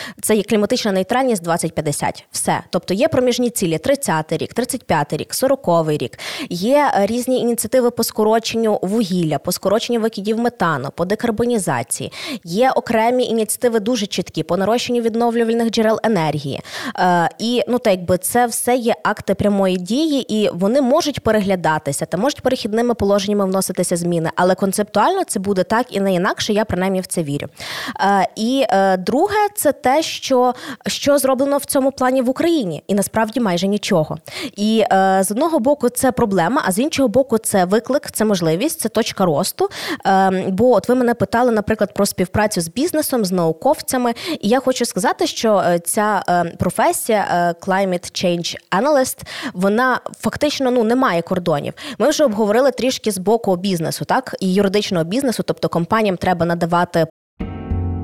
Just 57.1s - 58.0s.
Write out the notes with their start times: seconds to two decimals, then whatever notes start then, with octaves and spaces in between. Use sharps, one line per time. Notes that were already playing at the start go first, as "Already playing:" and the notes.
57.40 F#2 D#3 F#3 A3 C4
57.70 F2